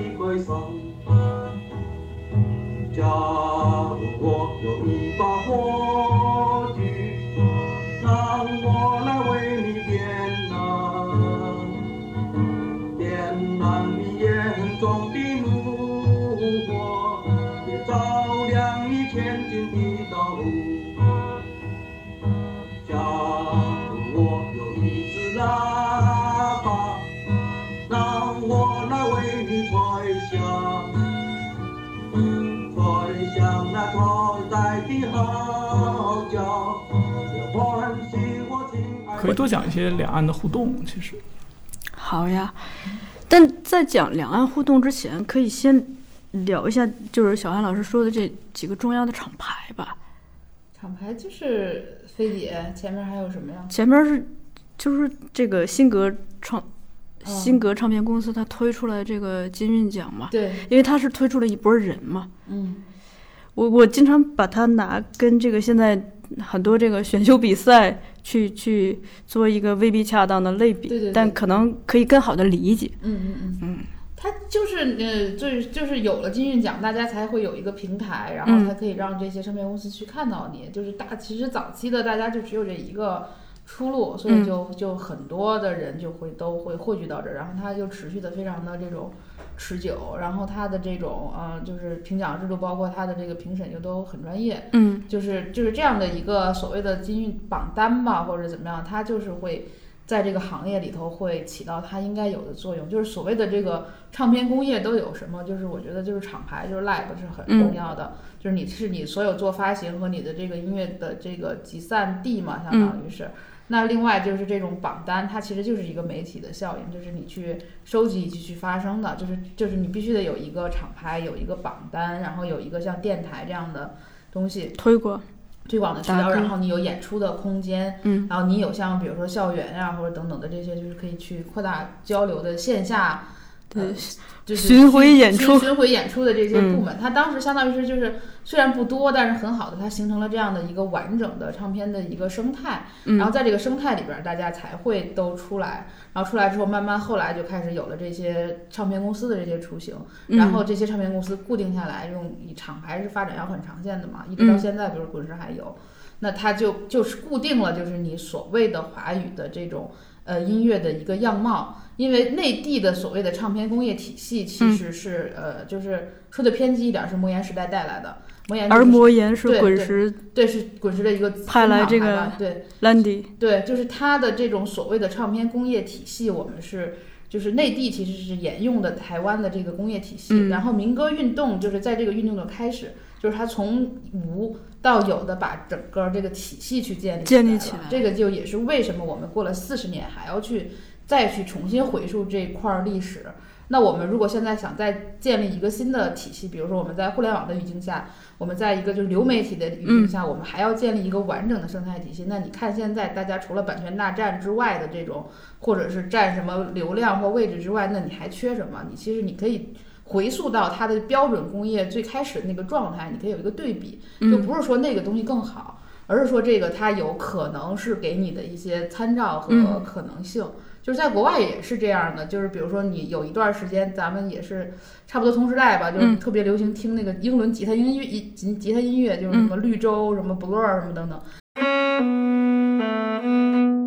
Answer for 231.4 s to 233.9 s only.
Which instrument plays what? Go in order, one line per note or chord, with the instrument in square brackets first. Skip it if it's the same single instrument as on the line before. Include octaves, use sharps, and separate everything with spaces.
[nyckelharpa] C#4
B3
A3
B3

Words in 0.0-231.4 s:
悲伤。假如我有一把火炬，让我来为你点燃。点燃你眼中的怒火，也照亮你前进的道路。假如我有一支喇叭，让我来为你吹响，吹响那时代的号角，可以多讲一些两岸的互动，其实。好呀，但在讲两岸互动之前，可以先聊一下，就是小安老师说的这几个重要的厂牌吧。厂牌就是飞碟，前面还有什么呀？前面是就是这个新格唱嗯新格唱片公司，它推出来这个金韵奖嘛，对，因为它是推出了一波人嘛。嗯，我我经常把它拿跟这个现在很多这个选秀比赛去去做一个未必恰当的类比，对对对但可能可以更好的理解。嗯嗯嗯嗯，它就是呃，就是就是有了金韵奖，大家才会有一个平台，然后才可以让这些唱片公司去看到你。就是大其实早期的大家就只有这一个出路，所以就就很多的人就会都会汇聚到这儿，然后它就持续的非常的这种持久，然后它的这种呃就是评奖制度，包括它的这个评审就都很专业。嗯就是就是这样的一个所谓的金运榜单吧，或者怎么样，它就是会在这个行业里头会起到它应该有的作用。就是所谓的这个唱片工业都有什么？就是我觉得就是厂牌，就是 live 是很重要的。就是你是你所有做发行和你的这个音乐的这个集散地嘛，相当于是。那另外就是这种榜单，它其实就是一个媒体的效应，就是你去收集以及去发声的，就是就是你必须得有一个厂牌，有一个榜单，然后有一个像电台这样的东西推广，推广的渠道，然后你有演出的空间，嗯。然后你有像比如说校园呀、或者等等的这些，就是可以去扩大交流的线下对呃就是巡回演出巡巡回演出的这些部门，它当时相当于是就是虽然不多，但是很好的，它形成了这样的一个完整的唱片的一个生态。嗯然后在这个生态里边儿，大家才会都出来。然后出来之后，慢慢后来就开始有了这些唱片公司的这些雏形。嗯然后这些唱片公司固定下来，用以厂牌是发展要很长线的嘛，一直到嗯现在，比如滚石还有，那它就就是固定了，就是你所谓的华语的这种呃音乐的一个样貌。因为内地的所谓的唱片工业体系，嗯其实是、呃，就是说的偏激一点儿，是魔岩时代带来的。魔岩、而魔岩是滚石对是滚石的一个派来这个对。兰迪，对，就是它的这种所谓的唱片工业体系，我们是就是内地其实是沿用的台湾的这个工业体系，嗯然后民歌运动就是在这个运动的开始，就是它从无到有的把整个这个体系去建立建立起来这个就也是为什么我们过了四十年还要去再去重新回溯这块儿历史。那我们如果现在想再建立一个新的体系，比如说我们在互联网的语境下，我们在一个就是流媒体的语境下，我们还要建立一个完整的生态体系。那你看现在大家除了版权大战之外的这种，或者是占什么流量或位置之外，那你还缺什么？你其实你可以回溯到它的标准工业最开始的那个状态，你可以有一个对比，就不是说那个东西更好。而是说这个它有可能是给你的一些参照和可能性，就是在国外也是这样的，就是比如说你有一段时间，咱们也是 差不多同时代吧，就是特别流行听那个英伦吉他音乐，吉吉他音乐就是什么绿洲、什么 Blur 什么等等，